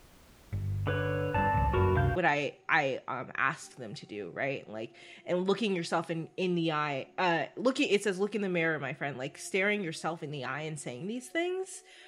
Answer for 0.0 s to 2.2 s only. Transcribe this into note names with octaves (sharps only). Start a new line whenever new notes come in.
G1
D3 B4 C#5
G1 G2 C4 D5 A5
G#1 C#2
F#1 F#2 F#4 A#4 B4
C#2 C3 D4 F5 G6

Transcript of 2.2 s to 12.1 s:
would I I um ask them to do, right? Like and looking yourself in in the eye, uh looking it says look in the mirror, my friend, like staring yourself in the eye and saying these things